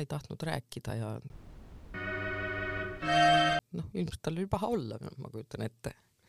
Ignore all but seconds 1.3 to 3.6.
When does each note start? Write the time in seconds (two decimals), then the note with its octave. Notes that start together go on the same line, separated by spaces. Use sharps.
1.94 G2 F#4 D#5
3.02 D#3 C#5 D#5 F5 E6 G6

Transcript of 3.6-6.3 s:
noh, ilmselt tal oli paha olla, ma kujutan ette.